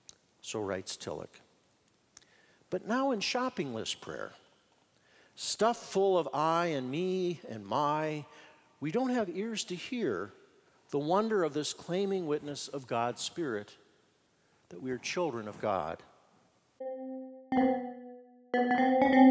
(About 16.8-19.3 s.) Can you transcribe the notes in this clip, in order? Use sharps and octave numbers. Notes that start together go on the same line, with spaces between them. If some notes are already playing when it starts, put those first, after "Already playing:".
Already playing: C4
C4
B3
B3
B3
C4
C#4
C4